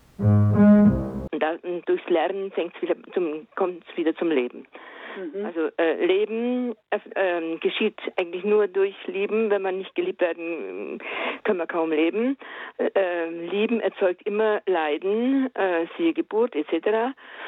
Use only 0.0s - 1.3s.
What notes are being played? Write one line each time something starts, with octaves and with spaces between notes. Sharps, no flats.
G#2
G#3
C2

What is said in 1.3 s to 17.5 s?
Und, da, und durchs Lernen kommt es wieder zum Leben. Mhm. Also äh, Leben äh, geschieht eigentlich nur durch Lieben. Wenn man nicht geliebt werden, kann man kaum leben. Äh, ähm, Lieben erzeugt immer Leiden, äh, siehe Geburt etc